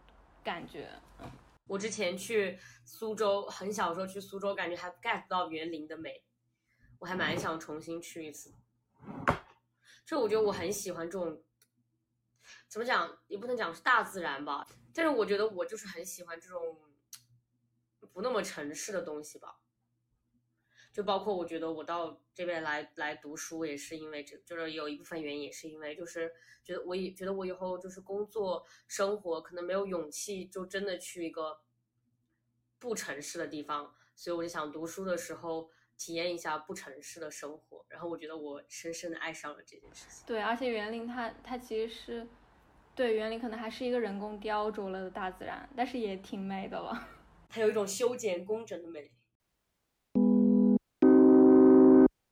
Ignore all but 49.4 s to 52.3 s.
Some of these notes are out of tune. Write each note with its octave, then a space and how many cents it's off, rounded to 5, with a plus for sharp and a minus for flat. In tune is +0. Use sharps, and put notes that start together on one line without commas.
G#3 -30 B3 +0
C4 +0 D#4 +5 G4 -45